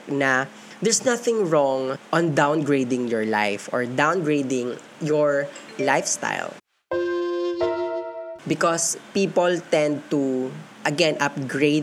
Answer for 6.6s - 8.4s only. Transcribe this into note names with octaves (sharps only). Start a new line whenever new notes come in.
F4 C5
A#4 E5